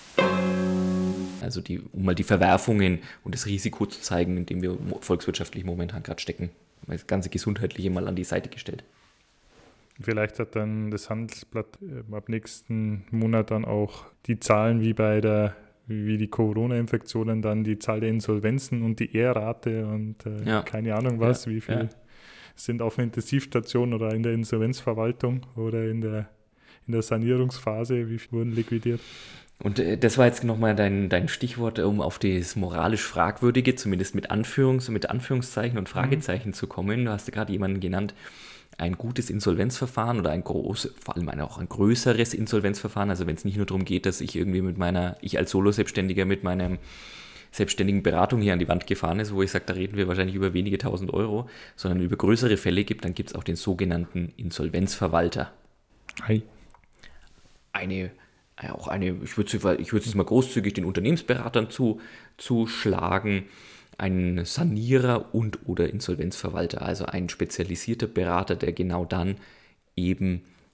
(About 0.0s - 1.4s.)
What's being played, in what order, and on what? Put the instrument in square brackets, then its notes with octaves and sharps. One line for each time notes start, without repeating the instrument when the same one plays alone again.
[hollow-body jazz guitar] F#2 F#3 C5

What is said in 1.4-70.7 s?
Also die, um mal die Verwerfungen und das Risiko zu zeigen, in dem wir volkswirtschaftlich momentan gerade stecken. Das ganze Gesundheitliche mal an die Seite gestellt. Vielleicht hat dann das Handelsblatt äh, ab nächsten Monat dann auch die Zahlen wie bei der wie die Corona-Infektionen dann die Zahl der Insolvenzen und die R-Rate und äh, ja. keine Ahnung was, ja. wie viel ja. sind auf einer Intensivstation oder in der Insolvenzverwaltung oder in der, in der Sanierungsphase, wie viel wurden liquidiert. Und äh, das war jetzt nochmal dein, dein Stichwort, um auf das moralisch Fragwürdige, zumindest mit, Anführungs-, mit Anführungszeichen und Fragezeichen mhm. zu kommen. Du hast gerade jemanden genannt, ein gutes Insolvenzverfahren oder ein großes, vor allem auch ein größeres Insolvenzverfahren, also wenn es nicht nur darum geht, dass ich irgendwie mit meiner, ich als Solo-Selbstständiger mit meinem selbstständigen Beratung hier an die Wand gefahren ist, wo ich sage, da reden wir wahrscheinlich über wenige tausend Euro, sondern über größere Fälle gibt, dann gibt es auch den sogenannten Insolvenzverwalter. Hi. Eine, auch eine, ich würde ich es mal großzügig den Unternehmensberatern zu, zuschlagen ein Sanierer und oder Insolvenzverwalter, also ein spezialisierter Berater, der genau dann eben